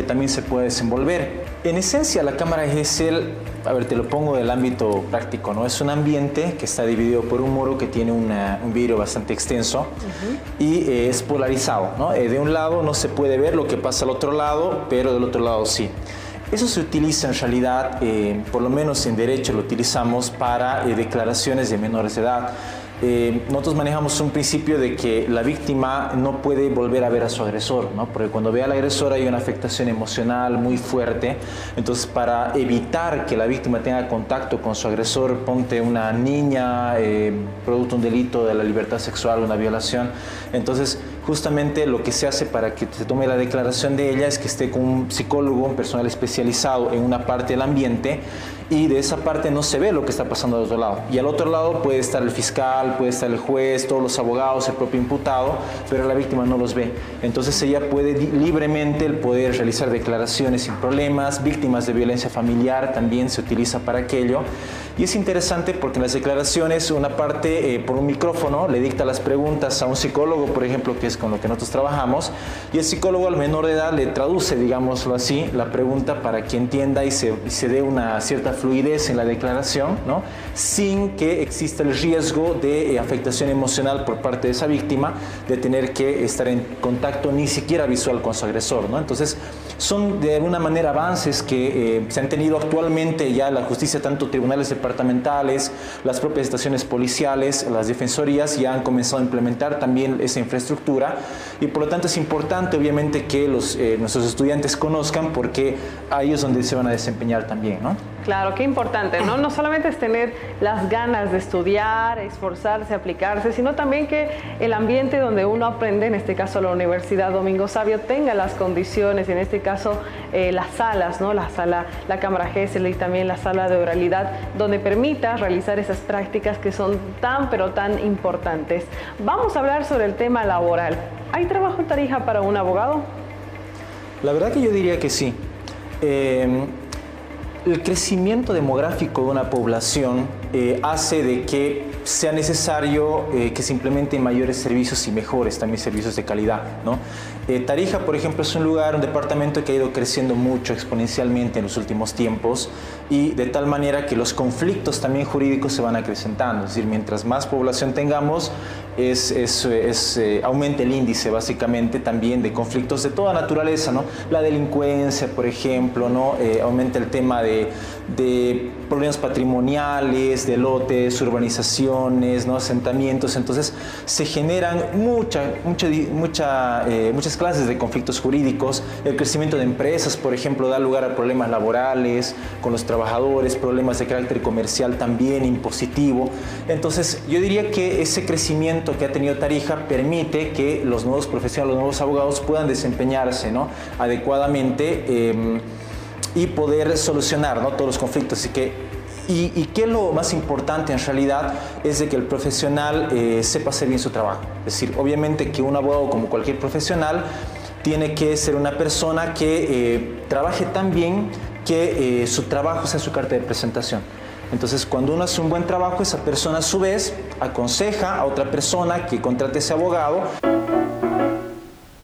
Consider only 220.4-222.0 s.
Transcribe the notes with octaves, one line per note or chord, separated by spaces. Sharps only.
A#2 C#4 E4
E4
A#2 D4 F#4
A#2 E4
F#4
C#4 E4